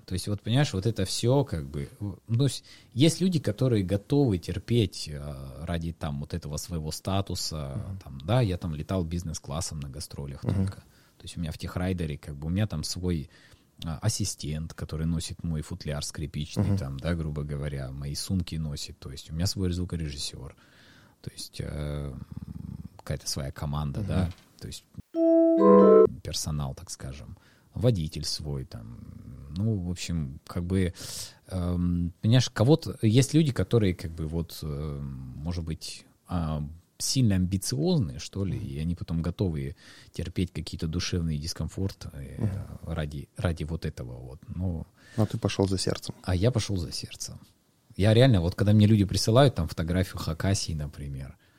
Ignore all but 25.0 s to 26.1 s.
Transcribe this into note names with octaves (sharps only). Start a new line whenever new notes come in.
E4 E5
G3 G4 G#4 B4 B5 C6
D#4 F#4 A4 D#5 E6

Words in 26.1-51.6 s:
персонал, так скажем, водитель свой там, ну, в общем, как бы, эм, понимаешь, кого-то, есть люди, которые, как бы, вот, э, может быть, э, сильно амбициозные, что ли, и они потом готовы терпеть какие-то душевные дискомфорты э, угу. ради, ради вот этого вот, ну. Но ты пошел за сердцем. А я пошел за сердцем. Я реально, вот когда мне люди присылают там фотографию Хакасии, например,